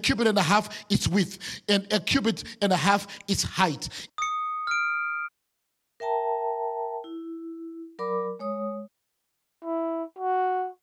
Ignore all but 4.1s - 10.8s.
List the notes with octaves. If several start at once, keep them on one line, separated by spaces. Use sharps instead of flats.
D#6 C#7
F6 D7
A#4 E5 G5 A5 A#5
E4
F#3 A#4 D5 B5 D6
G#3 C#5 D#6
E4
F#4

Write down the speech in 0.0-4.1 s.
cubit and a half its width, and a cubit and a half its height.